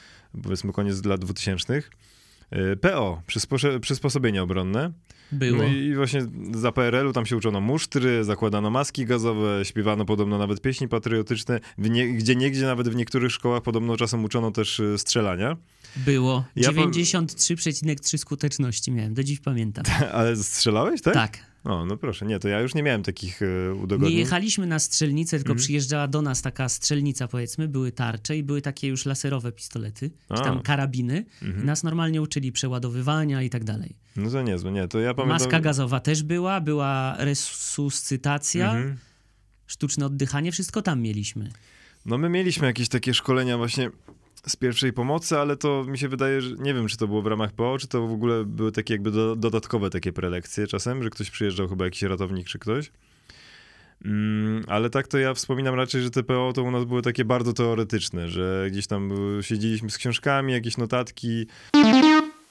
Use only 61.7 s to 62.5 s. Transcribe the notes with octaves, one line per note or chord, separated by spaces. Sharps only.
D4
A3
C4
D#4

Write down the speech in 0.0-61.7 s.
powiedzmy koniec lat 2000. E, PO, przysposobienia obronne. Było. No i właśnie za PRL-u tam się uczono musztry, zakładano maski gazowe, śpiewano podobno nawet pieśni patriotyczne, nie, gdzie niegdzie nawet w niektórych szkołach podobno czasem uczono też e, strzelania. Było. Ja 93,3 skuteczności miałem, do dziś pamiętam. Ale strzelałeś, tak? Tak. O, no proszę, nie, to ja już nie miałem takich e, udogodnień. Nie jechaliśmy na strzelnicę, tylko mm. przyjeżdżała do nas taka strzelnica, powiedzmy, były tarcze i były takie już laserowe pistolety, A. czy tam karabiny. Mm -hmm. Nas normalnie uczyli przeładowywania i tak dalej. No to niezłe, nie, to ja pamiętam... Maska gazowa też była, była resuscytacja, mm -hmm. sztuczne oddychanie, wszystko tam mieliśmy. No my mieliśmy jakieś takie szkolenia właśnie z pierwszej pomocy, ale to mi się wydaje, że nie wiem, czy to było w ramach PO, czy to w ogóle były takie jakby do, dodatkowe takie prelekcje czasem, że ktoś przyjeżdżał, chyba jakiś ratownik czy ktoś. Mm, ale tak to ja wspominam raczej, że te PO to u nas były takie bardzo teoretyczne, że gdzieś tam siedzieliśmy z książkami, jakieś notatki,